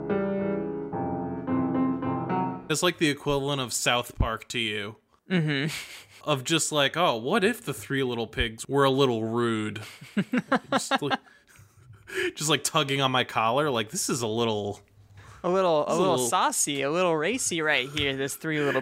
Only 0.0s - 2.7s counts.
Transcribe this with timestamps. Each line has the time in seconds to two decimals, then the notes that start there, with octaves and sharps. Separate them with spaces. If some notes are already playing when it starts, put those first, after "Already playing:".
Already playing: C#2 C#3 E3
0.10 G3
0.37 C#2 C#3 E3
0.92 F#1 F2 C3 E3
1.47 F#1 F2 C3 E3 C4
1.74 C4
2.02 F1 F2 C3 E3 C4
2.29 F#3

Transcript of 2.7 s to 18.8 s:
is like the equivalent of South Park to you. Mm-hmm. of just like, oh, what if the three little pigs were a little rude? just, like, just like tugging on my collar, like this is a little. A little, a a little little- saucy, a little racy right here. This Three Little